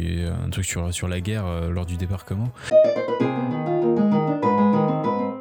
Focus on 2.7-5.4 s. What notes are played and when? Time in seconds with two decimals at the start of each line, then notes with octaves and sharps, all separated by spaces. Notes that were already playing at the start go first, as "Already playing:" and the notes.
2.71 D#5
2.84 D5
2.96 C5
3.08 B4
3.20 C3 G#4
3.36 B3
3.51 D#3
3.66 F4
3.82 D#2
3.96 G#3
4.11 D#3
4.27 D4
4.42 G#2 B4
4.58 G#3
4.73 D#3
4.88 C4
5.03 G#2 B4
5.19 C4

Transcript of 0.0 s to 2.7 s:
un truc sur, sur la guerre euh, lors du débarquement.